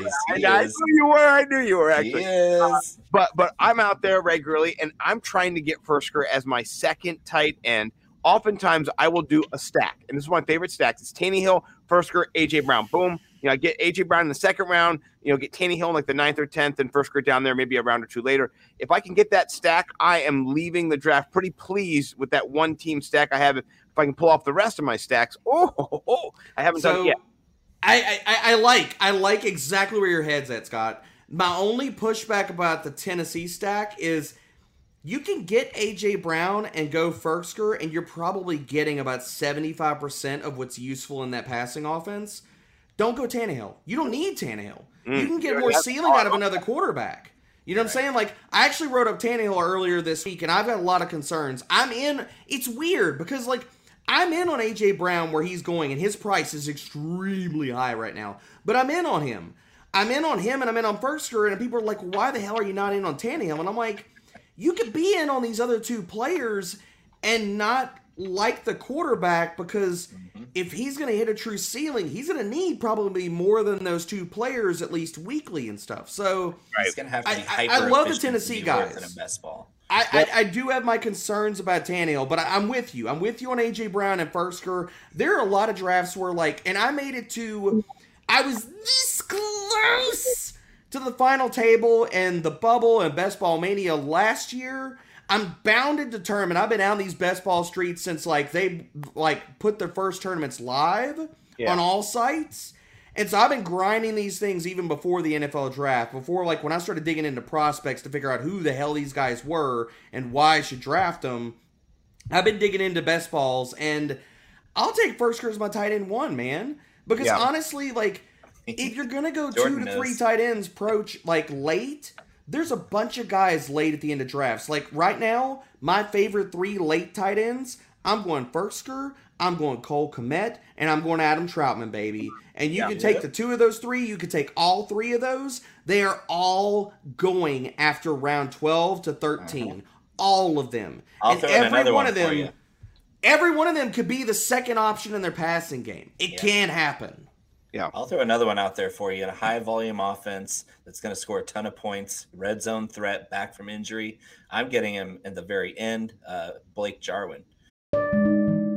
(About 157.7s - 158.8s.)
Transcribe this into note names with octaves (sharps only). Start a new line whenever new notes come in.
D5
G#3
D#4
E3